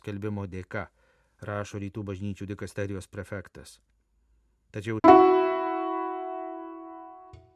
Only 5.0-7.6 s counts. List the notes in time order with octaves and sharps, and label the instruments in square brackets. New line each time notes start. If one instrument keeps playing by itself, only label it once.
[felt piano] E4 F#4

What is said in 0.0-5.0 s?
skelbimo dėka rašo rytų bažnyčių dikasterijos prefektas. Tačiau